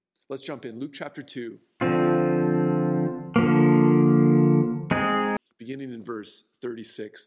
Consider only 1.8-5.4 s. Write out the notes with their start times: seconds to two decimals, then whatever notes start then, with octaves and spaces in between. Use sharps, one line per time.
1.81 D3 F3 C4 F4
3.36 D3 F3 A#3
4.91 G#3 C4 D#4 G#4